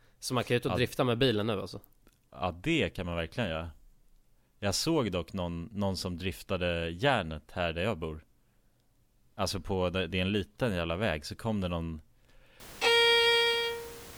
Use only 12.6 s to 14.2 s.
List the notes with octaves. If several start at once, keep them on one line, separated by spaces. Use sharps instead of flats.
A#4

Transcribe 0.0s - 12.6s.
Så man kan ju ut och drifta med bilen nu alltså. Ja det kan man verkligen göra. Jag såg dock någon, någon som driftade järnet här där jag bor. Alltså på, det är en liten jävla väg så kom det någon